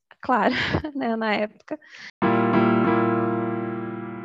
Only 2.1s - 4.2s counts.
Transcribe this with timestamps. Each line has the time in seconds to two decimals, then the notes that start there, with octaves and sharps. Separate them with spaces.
2.22 A#2 G3 A#3 E4
2.53 A#2 G3 A#3 E4
2.84 A#2 G3 A#3 E4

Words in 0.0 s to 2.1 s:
claro, né, na época,